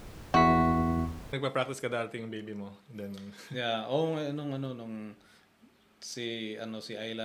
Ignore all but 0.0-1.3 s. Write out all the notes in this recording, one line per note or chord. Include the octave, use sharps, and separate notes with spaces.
E2 E4 F#4 B6